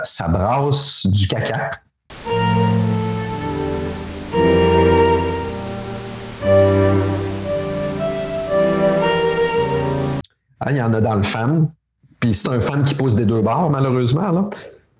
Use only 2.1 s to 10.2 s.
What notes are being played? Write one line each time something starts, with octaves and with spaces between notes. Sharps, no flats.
A2 F3 A#4
A4
E2 D3 G3
F2 E3 G3 A#4
A#2 G3
G2 E3 G3 D5
F2 D3 G3 D5
E5
F2 E3 G3 D5
A#4
E2 C#3 G3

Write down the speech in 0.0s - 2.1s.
ça brasse du caca.